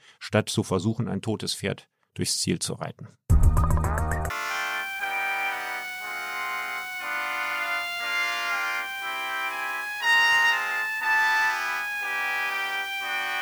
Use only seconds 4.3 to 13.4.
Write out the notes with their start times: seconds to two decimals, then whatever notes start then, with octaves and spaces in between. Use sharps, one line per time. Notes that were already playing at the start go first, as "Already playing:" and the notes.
Already playing: A3 D4 F4
4.50 G5
5.01 G3 B3 D#4 G5
5.51 F#5
6.00 G#3 C4 F4
7.01 B3 D4 F4
7.51 F5
8.01 A#3 D4 F4
8.51 G5
9.02 C4 E4 G4
9.51 G#5
10.01 G#3 C4 F4 A#5
10.51 A5
11.01 B3 E4 G4 A5
11.51 G#5
12.02 G3 B3 D#4 G4
12.51 G5
13.01 B3 D4 F#4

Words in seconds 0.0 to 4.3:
statt zu versuchen, ein totes Pferd durchs Ziel zu reiten